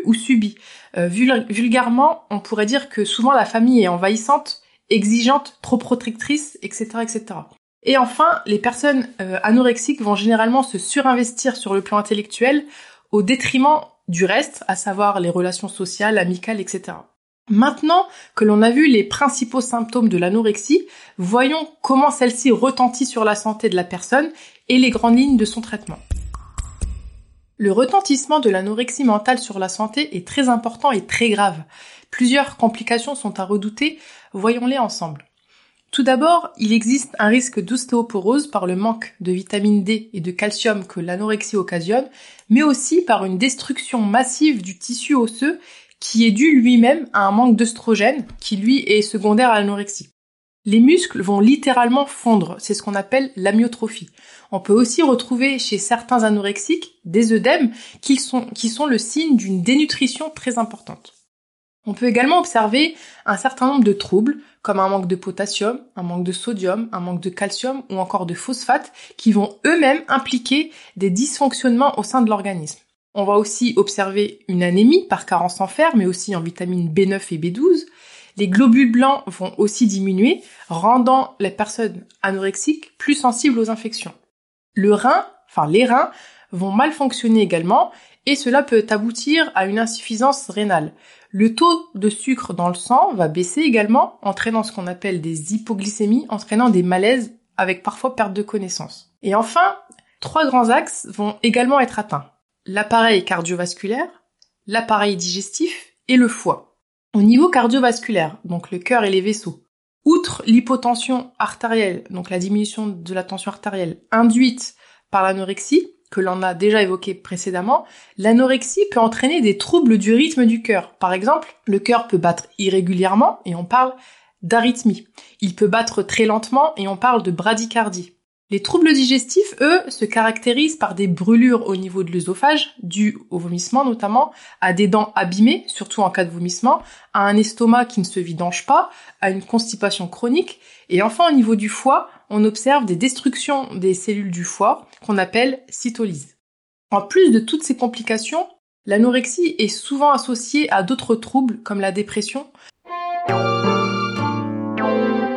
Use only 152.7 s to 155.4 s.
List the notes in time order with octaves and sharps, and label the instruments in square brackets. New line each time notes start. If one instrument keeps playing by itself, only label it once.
[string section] F4
[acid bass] A#2 [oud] F#3 [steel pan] G4 [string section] D6 F6
[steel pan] G3 A4
[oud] A2 D4
[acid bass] A3 [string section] B3 C4 G4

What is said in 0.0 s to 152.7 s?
ou subie. Euh, vulgairement, on pourrait dire que souvent la famille est envahissante, exigeante, trop protectrice, etc., etc. Et enfin, les personnes euh, anorexiques vont généralement se surinvestir sur le plan intellectuel au détriment du reste, à savoir les relations sociales, amicales, etc. Maintenant que l'on a vu les principaux symptômes de l'anorexie, voyons comment celle-ci retentit sur la santé de la personne et les grandes lignes de son traitement. Le retentissement de l'anorexie mentale sur la santé est très important et très grave. Plusieurs complications sont à redouter, voyons-les ensemble. Tout d'abord, il existe un risque d'ostéoporose par le manque de vitamine D et de calcium que l'anorexie occasionne, mais aussi par une destruction massive du tissu osseux qui est dû lui-même à un manque d'œstrogène qui lui est secondaire à l'anorexie. Les muscles vont littéralement fondre, c'est ce qu'on appelle l'amyotrophie. On peut aussi retrouver chez certains anorexiques des œdèmes qui sont, le signe d'une dénutrition très importante. On peut également observer un certain nombre de troubles, comme un manque de potassium, un manque de sodium, un manque de calcium ou encore de phosphate, qui vont eux-mêmes impliquer des dysfonctionnements au sein de l'organisme. On va aussi observer une anémie par carence en fer, mais aussi en vitamines B9 et B12. Les globules blancs vont aussi diminuer, rendant les personnes anorexiques plus sensibles aux infections. Le rein, enfin les reins, vont mal fonctionner également, et cela peut aboutir à une insuffisance rénale. Le taux de sucre dans le sang va baisser également, entraînant ce qu'on appelle des hypoglycémies, entraînant des malaises avec parfois perte de connaissance. Et enfin, trois grands axes vont également être atteints. L'appareil cardiovasculaire, l'appareil digestif et le foie. Au niveau cardiovasculaire, donc le cœur et les vaisseaux, outre l'hypotension artérielle, donc la diminution de la tension artérielle induite par l'anorexie, que l'on a déjà évoqué précédemment, l'anorexie peut entraîner des troubles du rythme du cœur. Par exemple, le cœur peut battre irrégulièrement et on parle d'arythmie. Il peut battre très lentement et on parle de bradycardie. Les troubles digestifs, eux, se caractérisent par des brûlures au niveau de l'œsophage, dues au vomissement notamment, à des dents abîmées, surtout en cas de vomissement, à un estomac qui ne se vidange pas, à une constipation chronique, et enfin au niveau du foie, on observe des destructions des cellules du foie qu'on appelle cytolyse. En plus de toutes ces complications, l'anorexie est souvent associée à d'autres troubles comme la dépression